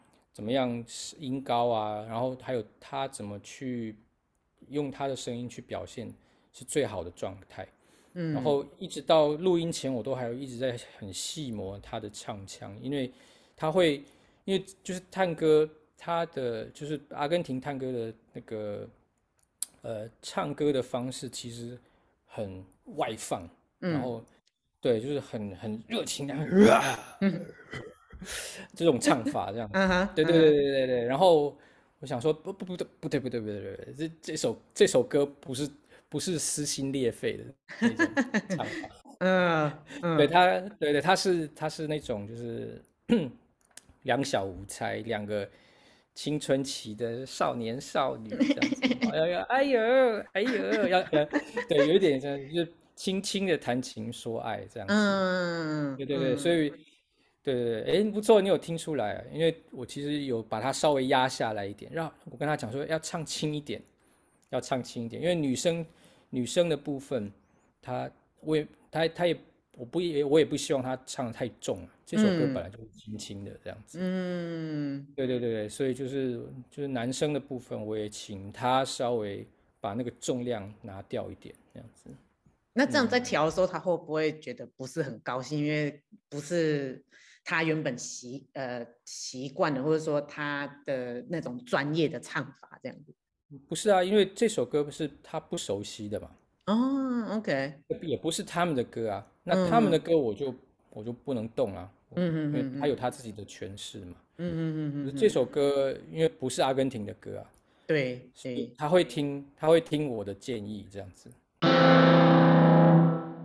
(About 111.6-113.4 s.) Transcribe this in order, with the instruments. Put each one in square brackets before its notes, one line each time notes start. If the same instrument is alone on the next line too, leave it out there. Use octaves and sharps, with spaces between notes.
[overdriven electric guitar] E3 C4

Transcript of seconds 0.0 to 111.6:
怎么样音高啊，然后还有他怎么去用他的声音去表现是最好的状态。嗯，然后一直到录音前，我都还有一直在很细磨他的唱腔，因为他会，因为就是探戈，他的就是阿根廷探戈的那个，呃，唱歌的方式其实很外放，嗯、然后对，就是很很热情的，嗯、这种唱法这样，嗯哼，对对对对对对，然后我想说不不不对不对不对不对不对，这这首这首歌不是。不是撕心裂肺的那种唱法， 嗯，嗯，对他，对对，他是他是那种就是两小无猜，两个青春期的少年少女 这样子，哎呦哎呦哎呦，要对，有一点像就是轻轻的谈情说爱这样子，嗯，对对对，所以对对对，哎，不错，你有听出来，因为我其实有把它稍微压下来一点，让我跟他讲说要唱轻一点，要唱轻一点，因为女生。女生的部分，她我也她她也我不也我也不希望他唱得太重了。这首歌本来就是轻轻的这样子。嗯，对对对对，所以就是就是男生的部分，我也请他稍微把那个重量拿掉一点，这样子。那这样在调的时候，他会不会觉得不是很高兴？因为不是他原本习呃习惯的，或者说他的那种专业的唱法这样子。不是啊，因为这首歌不是他不熟悉的嘛。哦，OK，也不是他们的歌啊。那他们的歌我就、嗯、我就不能动啊。嗯嗯，因为他有他自己的诠释嘛。嗯嗯嗯嗯。这首歌因为不是阿根廷的歌啊。对，所以他会听，他会听我的建议这样子。